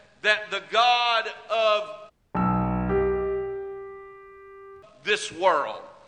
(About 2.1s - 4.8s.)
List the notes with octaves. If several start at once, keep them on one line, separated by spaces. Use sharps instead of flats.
B1 E6
G4